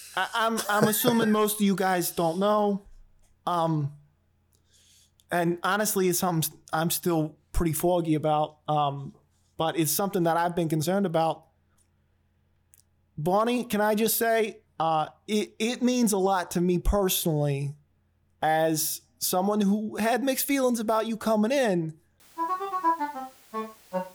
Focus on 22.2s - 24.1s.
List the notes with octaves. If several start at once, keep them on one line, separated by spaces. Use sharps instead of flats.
E4
F#4
G4
F#4
E4
D4
C4
A3
F#3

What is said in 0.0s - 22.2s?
I, I'm I'm assuming most of you guys don't know. Um. And honestly, it's something I'm still pretty foggy about. Um, but it's something that I've been concerned about. Bonnie, can I just say, uh, it it means a lot to me personally, as someone who had mixed feelings about you coming in.